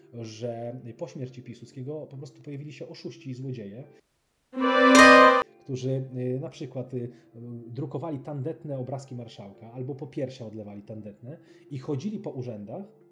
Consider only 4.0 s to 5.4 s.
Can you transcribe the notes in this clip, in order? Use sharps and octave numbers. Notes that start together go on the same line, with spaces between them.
C4 B4 D5
C5 D#5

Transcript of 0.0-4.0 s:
że po śmierci Piłsudskiego po prostu pojawili się oszuści i złodzieje,